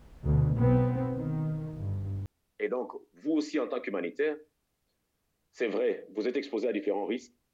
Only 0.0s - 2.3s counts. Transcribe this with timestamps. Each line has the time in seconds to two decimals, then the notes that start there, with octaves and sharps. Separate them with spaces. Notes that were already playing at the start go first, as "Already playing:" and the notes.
0.24 D2 B2
0.57 B1 B3 C4
1.15 D#3
1.73 G1 G2